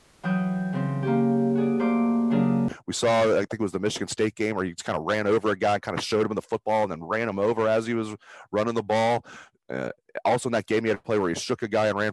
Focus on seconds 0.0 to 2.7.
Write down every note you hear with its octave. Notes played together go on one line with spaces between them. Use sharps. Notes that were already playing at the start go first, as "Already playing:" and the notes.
E3 F#3 G5 D#6 F#6 G6
C#3 C4
A#3 C#4 G4
F#4 G#4 D5
A3 A#3 C5 D5 D6
C#3 F#3 D4 G#4 A#4